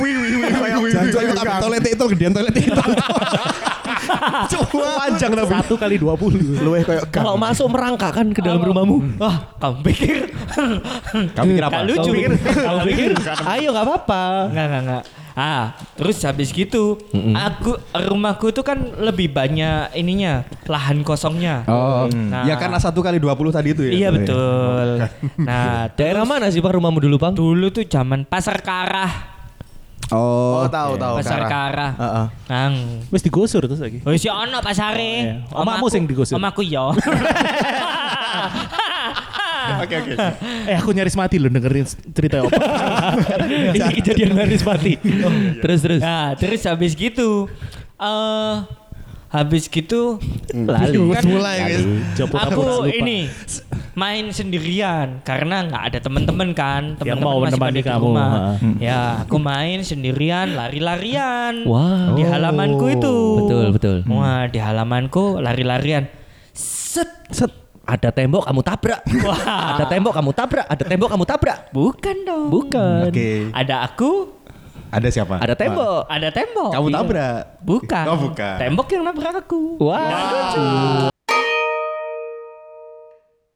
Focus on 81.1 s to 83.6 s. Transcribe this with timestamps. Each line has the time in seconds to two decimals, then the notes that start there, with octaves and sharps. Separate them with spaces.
81.29 A#4 D#5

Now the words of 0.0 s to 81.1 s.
Jangan coba ikut ambil toilet itu gedean toilet itu. Coba panjang tapi. Satu kali 20. Lu kayak Kalau masuk merangkak kan ke dalam rumahmu. Wah, kamu pikir? Kamu pikir apa? Kamu pikir? Kamu pikir? Ayo nggak apa-apa. Enggak, enggak, enggak. Ah, terus habis gitu, aku rumahku tuh kan lebih banyak ininya, lahan kosongnya. Oh, Nah. ya karena satu kali 20 tadi itu ya. Iya betul. Nah, Daerah mana sih pak rumahmu dulu bang? dulu tuh zaman Pasar Karah. Oh, tahu tahu. Pasar Karah. Heeh. Nang. Wis digusur terus lagi. Oh, si ono pasare. Oh, iya. Omakmu sing digusur. Omaku yo. Oke oke. Eh aku nyaris mati loh dengerin cerita apa. Ini kejadian nyaris mati. terus terus. Nah, terus habis gitu eh habis gitu Lali. kan mulai guys. Aku lupa. ini main sendirian karena nggak ada teman-teman kan Yang teman-teman mau masih menemani pada di kamu, rumah. ha. ya aku main sendirian lari-larian Wow. di halamanku itu Betul, betul. wah di halamanku lari-larian set Set. Ada tembok kamu tabrak. wah Ada tembok kamu tabrak. Ada tembok kamu tabrak. bukan dong Bukan. Oke. ada aku Ada siapa? Ada tembok. ada tembok Kamu Iya. tabrak. bukan Oh, bukan. tembok yang nabrak aku Wah.